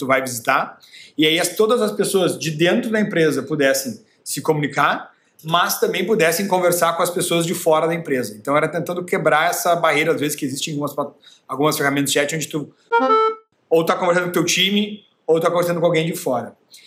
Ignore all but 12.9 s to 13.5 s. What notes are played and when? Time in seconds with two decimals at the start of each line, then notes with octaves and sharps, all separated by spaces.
12.92 A#4
13.00 C4
13.08 A4